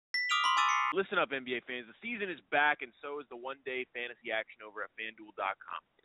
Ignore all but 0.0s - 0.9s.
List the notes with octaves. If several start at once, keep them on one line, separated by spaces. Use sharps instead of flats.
B6
D6 D#6 F6 D7 F7 G7
B5 C6
G#5 C#6 D6 E6 A6 D#7
C7 C#7